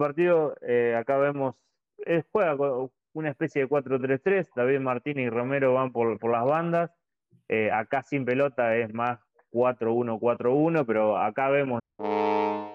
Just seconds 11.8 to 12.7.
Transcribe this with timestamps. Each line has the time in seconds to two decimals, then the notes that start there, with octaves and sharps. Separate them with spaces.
12.00 G#2 A4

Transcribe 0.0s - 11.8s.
partido, eh, acá vemos, eh, juega una especie de 4-3-3, David Martínez y Romero van por, las bandas, eh, acá sin pelota es más 4-1-4-1, pero acá vemos